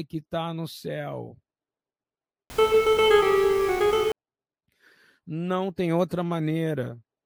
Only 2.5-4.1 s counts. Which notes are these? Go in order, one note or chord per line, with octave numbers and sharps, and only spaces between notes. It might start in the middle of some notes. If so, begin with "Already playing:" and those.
A4
A4
A4
A4
G#4
G4
F#4
G#4
A4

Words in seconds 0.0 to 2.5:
que está no céu.